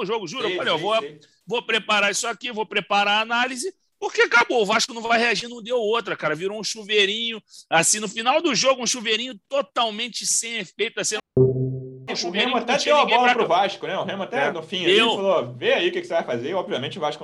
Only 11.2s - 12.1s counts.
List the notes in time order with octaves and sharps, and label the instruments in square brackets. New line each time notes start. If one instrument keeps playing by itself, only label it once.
[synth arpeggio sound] C3